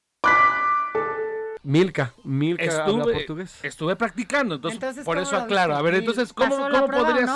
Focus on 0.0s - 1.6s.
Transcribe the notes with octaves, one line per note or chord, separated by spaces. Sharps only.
D6 F#6 B6
A4